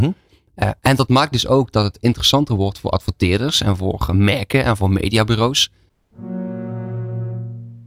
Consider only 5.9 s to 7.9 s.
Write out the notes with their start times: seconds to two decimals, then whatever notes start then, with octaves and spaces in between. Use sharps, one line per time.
6.14 A#2 F#3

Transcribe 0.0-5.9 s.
Mhm. Eh, en dat maakt dus ook dat het interessanter wordt voor adverteerders en voor merken en voor mediabureaus.